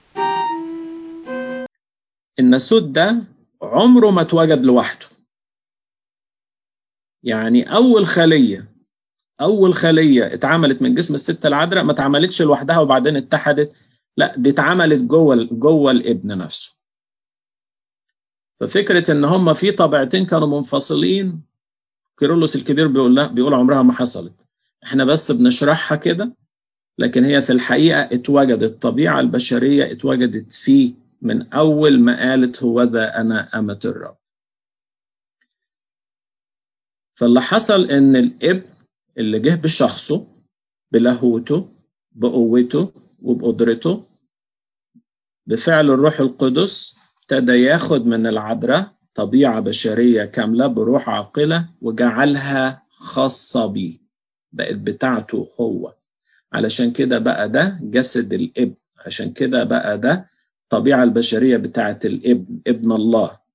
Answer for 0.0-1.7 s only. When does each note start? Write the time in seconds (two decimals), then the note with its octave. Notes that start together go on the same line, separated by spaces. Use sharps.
0.16 G4 A#5
0.49 E4
1.25 B3 C5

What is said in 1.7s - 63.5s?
الناسوت ده عمره ما اتوجد لوحده. يعني أول خلية أول خلية اتعملت من جسم الست العذراء ما اتعملتش لوحدها وبعدين اتحدت لا دي اتعملت جوه جوه الابن نفسه. ففكرة إن هما في طبيعتين كانوا منفصلين كيرلس الكبير بيقول لا بيقول عمرها ما حصلت. إحنا بس بنشرحها كده لكن هي في الحقيقة اتوجدت الطبيعة البشرية اتوجدت فيه من أول ما قالت هو ذا أنا أمة الرب. فاللي حصل إن الابن اللي جه بشخصه بلاهوته بقوته وبقدرته. بفعل الروح القدس ابتدى ياخد من العذراء طبيعة بشرية كاملة بروح عاقلة وجعلها خاصة بيه بقت بتاعته هو. علشان كده بقى ده جسد الابن عشان كده بقى ده الطبيعة البشرية بتاعت الابن ابن الله